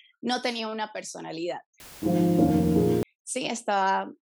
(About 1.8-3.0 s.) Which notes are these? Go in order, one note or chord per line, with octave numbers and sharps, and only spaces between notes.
G#1 G#2 F3
F1 D#2 D#3 A#3 C#4
A#2 A#3 D#4 G#4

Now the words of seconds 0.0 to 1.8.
no tenía una personalidad.